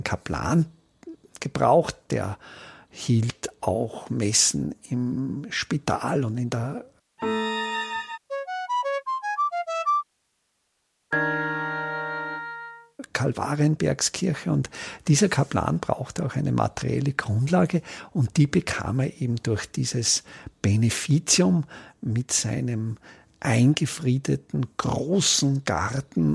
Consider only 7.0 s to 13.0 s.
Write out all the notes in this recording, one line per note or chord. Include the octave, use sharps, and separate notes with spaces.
A3 A#5 D#6 A6
C#5
F#5
B5
C#5
C6
G#5
D6
F5
E5
D6
D#3 D4 A#4 G#6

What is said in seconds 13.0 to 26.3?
Kalvarienbergskirche. Und dieser Kaplan brauchte auch eine materielle Grundlage und die bekam er eben durch dieses Beneficium mit seinem eingefriedeten großen Garten